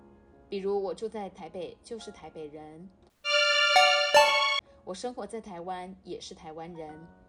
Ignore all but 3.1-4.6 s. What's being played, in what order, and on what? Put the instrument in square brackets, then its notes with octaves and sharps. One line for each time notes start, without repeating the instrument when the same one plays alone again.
[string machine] D5 F6
[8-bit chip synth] F#5
[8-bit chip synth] D5 A5 [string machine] C#6